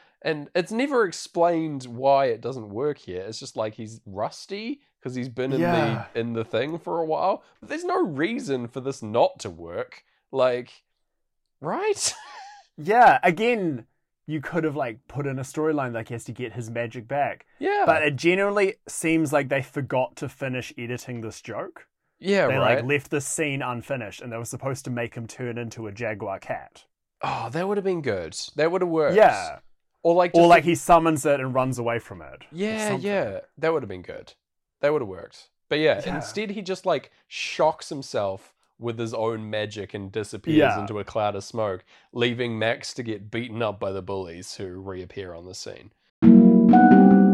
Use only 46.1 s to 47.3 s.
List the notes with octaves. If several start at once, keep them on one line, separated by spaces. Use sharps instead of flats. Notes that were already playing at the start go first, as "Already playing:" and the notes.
F#3 G3 A#3 E4
B3 D#4 F#5
G3 C4 G4
G3